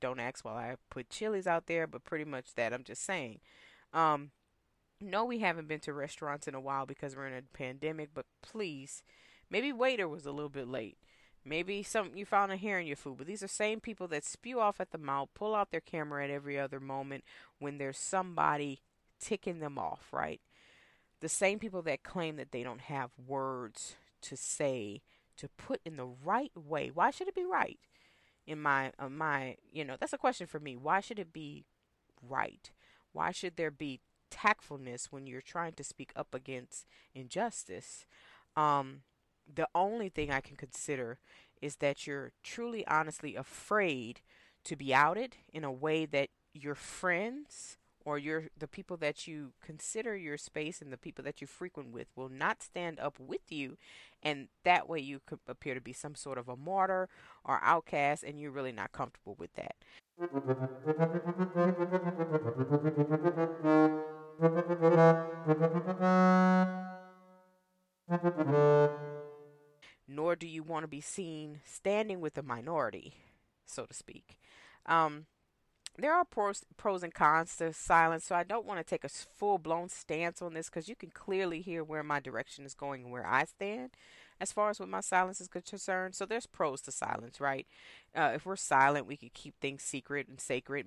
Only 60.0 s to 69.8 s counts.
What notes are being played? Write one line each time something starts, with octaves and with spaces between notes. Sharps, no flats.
F3
C#3
C3
C3
D#3
E3
F3
F3
F#3
F3
F#3
F3
F#3
F3
E3
D#3
A#2
C3
D3
D#3
D3
D#3
F3
E3
D#3
E3
F3
F3
E3
F3
E3
D#3
E3
F3
F#3
F#3
F3
F3
D#3
C#3
D3